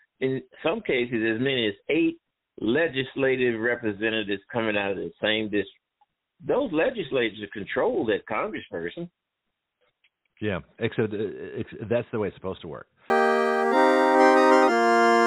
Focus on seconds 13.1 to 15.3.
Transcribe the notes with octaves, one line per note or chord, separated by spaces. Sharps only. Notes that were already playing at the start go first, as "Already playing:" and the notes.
Already playing: A#3 G4 D#5 G5
C4 D#4 G4 F5 A#5
G5 C6
A#5 D#6
C6 F6
D#6
A#3 F4 C6 F6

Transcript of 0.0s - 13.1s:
in some cases as many as eight legislative representatives coming out of the same district. Those legislators control that congressperson. Yeah, except uh, that's the way it's supposed to work.